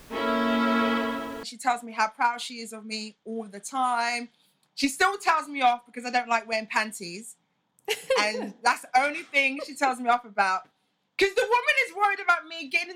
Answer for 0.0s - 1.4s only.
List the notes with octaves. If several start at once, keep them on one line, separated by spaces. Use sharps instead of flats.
A#3 C#4 E4 A4 E5